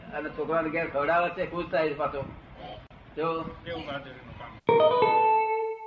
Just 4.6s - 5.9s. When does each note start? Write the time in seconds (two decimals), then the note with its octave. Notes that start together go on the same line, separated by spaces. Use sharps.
4.69 A#4
4.80 D#5
4.91 B4
5.02 A4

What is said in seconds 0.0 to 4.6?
અને છોકરાને ઘેર ખવડાવે છે ખુશ થાય પાછો. જો